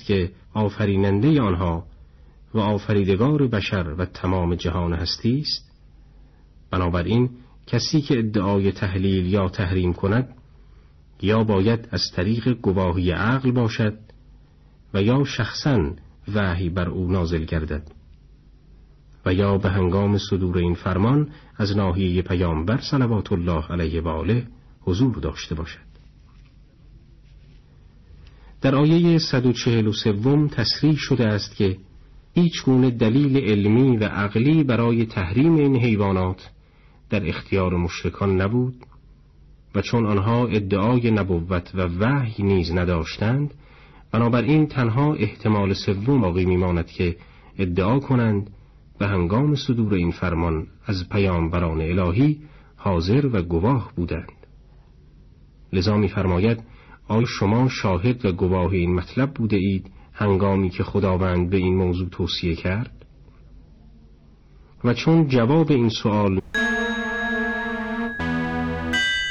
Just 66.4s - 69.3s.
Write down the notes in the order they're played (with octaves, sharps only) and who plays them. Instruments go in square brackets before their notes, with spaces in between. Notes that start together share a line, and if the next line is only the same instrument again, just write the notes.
[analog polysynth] A3 A#3 [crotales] G#6
[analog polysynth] E2 B3
[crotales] G6 B6 F#7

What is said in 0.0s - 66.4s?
که آفریننده آنها و آفریدگار بشر و تمام جهان هستی است بنابراین کسی که ادعای تحلیل یا تحریم کند یا باید از طریق گواهی عقل باشد و یا شخصا وحی بر او نازل گردد و یا به هنگام صدور این فرمان از ناحیه پیامبر صلوات الله علیه و آله حضور داشته باشد. در آیه 143 تصریح شده است که هیچ گونه دلیل علمی و عقلی برای تحریم این حیوانات در اختیار مشرکان نبود و چون آنها ادعای نبوت و وحی نیز نداشتند بنابراین تنها احتمال سوم باقی میماند که ادعا کنند به هنگام صدور این فرمان از پیامبران الهی حاضر و گواه بودند. لذا میفرماید آیا شما شاهد و گواه این مطلب بوده اید هنگامی که خداوند به این موضوع توصیه کرد؟ و چون جواب این سوال